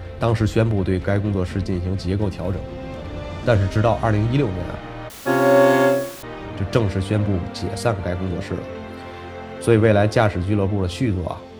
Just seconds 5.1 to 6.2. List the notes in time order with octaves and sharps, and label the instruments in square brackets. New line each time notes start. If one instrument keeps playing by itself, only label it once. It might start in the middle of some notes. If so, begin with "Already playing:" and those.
[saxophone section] C3 C#4 F4 C#5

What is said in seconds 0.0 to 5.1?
当时宣布对该工作室进行结构调整，但是直到2016年啊。